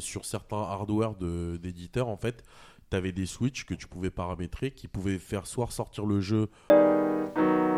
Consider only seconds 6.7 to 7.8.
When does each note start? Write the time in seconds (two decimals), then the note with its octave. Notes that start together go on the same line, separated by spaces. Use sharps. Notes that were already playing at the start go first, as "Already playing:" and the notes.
Already playing: D#3 G3 B3 D#4 G#4 D5
7.36 D#3 F#3 B3 D#4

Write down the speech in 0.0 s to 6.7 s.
sur certains hardware de d'éditeurs, en fait, t'avais des switches que tu pouvais paramétrer qui pouvaient faire soit sortir le jeu